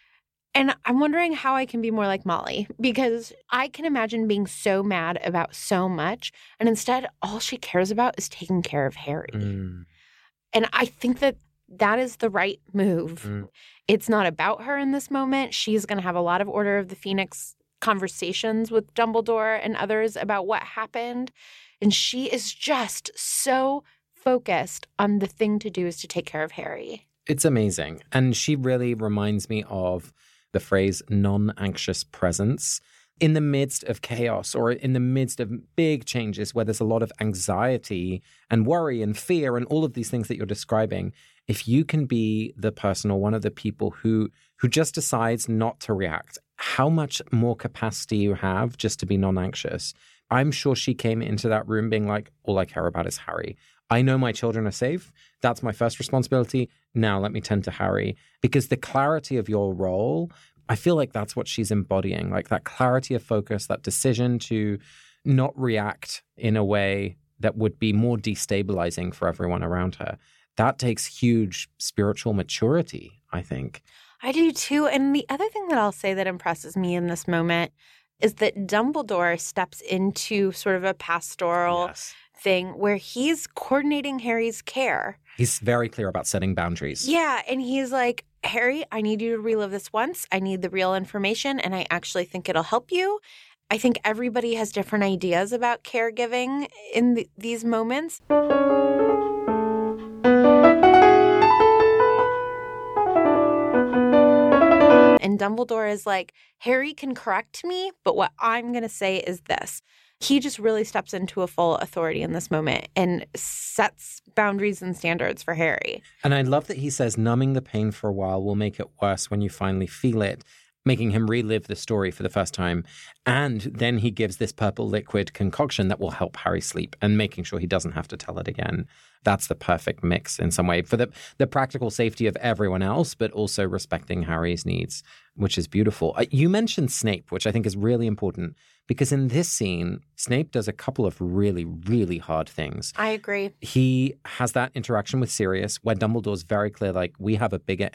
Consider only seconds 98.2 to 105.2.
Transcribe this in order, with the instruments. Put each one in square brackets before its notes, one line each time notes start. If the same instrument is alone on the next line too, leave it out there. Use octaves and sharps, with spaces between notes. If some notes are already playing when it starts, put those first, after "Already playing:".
[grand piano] D4 D5
C#4 C#5
G#4
A4
G#4
A3 A4
B3 B4
D4 D5
E4 E5
F#4 F#5
F#5
G#4 G#5
A5
B5
A4 A5
A4 A5
B4 B5
B4 B5
G#4 G#5
F#4 F#5
E4 E5
D4 D5
D4 D5
B3 B4
B3 B4
D4 D5
C#4 C#5
E4 E5
E4 E5
D4 D5
B3 B4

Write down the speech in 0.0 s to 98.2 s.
And I'm wondering how I can be more like Molly because I can imagine being so mad about so much. And instead, all she cares about is taking care of Harry. Mm. And I think that that is the right move. Mm. It's not about her in this moment. She's going to have a lot of Order of the Phoenix conversations with Dumbledore and others about what happened. And she is just so focused on the thing to do is to take care of Harry. It's amazing. And she really reminds me of the phrase non anxious presence. In the midst of chaos or in the midst of big changes where there's a lot of anxiety and worry and fear and all of these things that you're describing if you can be the person or one of the people who who just decides not to react how much more capacity you have just to be non-anxious? I'm sure she came into that room being like all i care about is harry I know my children are safe. That's my first responsibility. Now let me tend to Harry. Because the clarity of your role, I feel like that's what she's embodying like that clarity of focus, that decision to not react in a way that would be more destabilizing for everyone around her. That takes huge spiritual maturity, I think. I do too. And the other thing that I'll say that impresses me in this moment is that Dumbledore steps into sort of a pastoral yes thing where he's coordinating Harry's care. He's very clear about setting boundaries. Yeah. And he's like, Harry, I need you to relive this once. I need the real information, and I actually think it'll help you. I think everybody has different ideas about caregiving in the, these moments.